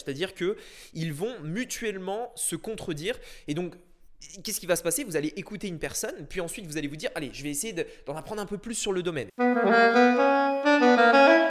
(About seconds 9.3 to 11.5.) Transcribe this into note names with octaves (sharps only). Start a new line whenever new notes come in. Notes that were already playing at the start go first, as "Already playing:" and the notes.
B3
A#3
G3
A#3
B3
C#4
D4
B3
A#3
C#4
E4